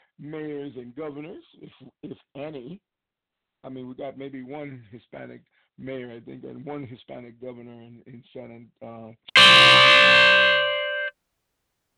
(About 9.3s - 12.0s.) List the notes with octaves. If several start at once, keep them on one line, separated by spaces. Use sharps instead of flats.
C5 D5